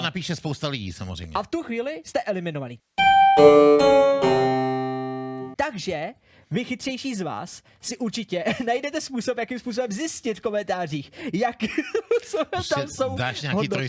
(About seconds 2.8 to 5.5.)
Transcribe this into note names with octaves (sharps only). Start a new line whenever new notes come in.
G5
D3
C#4
C3